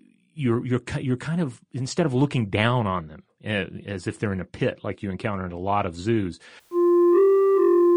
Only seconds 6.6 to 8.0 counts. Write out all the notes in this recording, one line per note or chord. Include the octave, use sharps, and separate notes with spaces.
F4
G4
F4